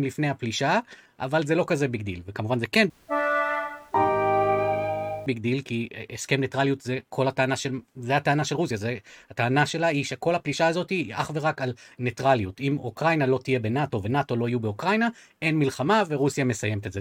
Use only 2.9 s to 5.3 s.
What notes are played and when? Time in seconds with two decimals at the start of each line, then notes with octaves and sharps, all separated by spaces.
3.09 D4 E5
3.94 G#1 D#4 G4 G5 A#5